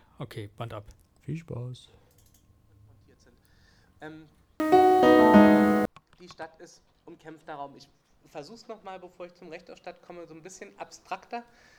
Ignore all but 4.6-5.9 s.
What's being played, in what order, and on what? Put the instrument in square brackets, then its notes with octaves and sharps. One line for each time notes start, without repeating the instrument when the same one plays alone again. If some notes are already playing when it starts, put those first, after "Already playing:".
Already playing: [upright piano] D#4
F#4
[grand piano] B3 [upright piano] D#4
[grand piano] A3
[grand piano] G#3 [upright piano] D#4